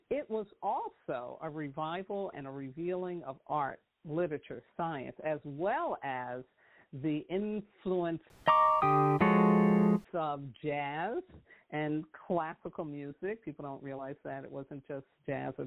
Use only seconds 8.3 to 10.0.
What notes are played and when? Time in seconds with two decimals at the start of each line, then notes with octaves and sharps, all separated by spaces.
8.48 D#5 A#5 C#6 D6
8.82 D3 G4 G5 D#6
9.21 F3 G#3 F#4 A4 C#5